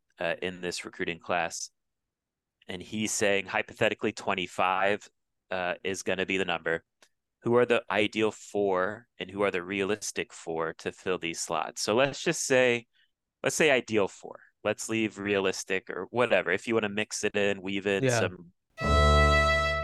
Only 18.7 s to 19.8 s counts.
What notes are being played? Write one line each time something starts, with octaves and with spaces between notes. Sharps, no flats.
D2 D3 E5